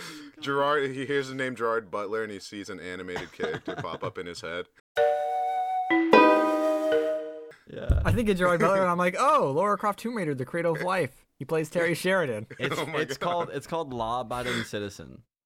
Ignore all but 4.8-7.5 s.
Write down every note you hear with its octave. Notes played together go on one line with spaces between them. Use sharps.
A#4 D5 F#5
E4
D#4 G4 B4 D#5
A#4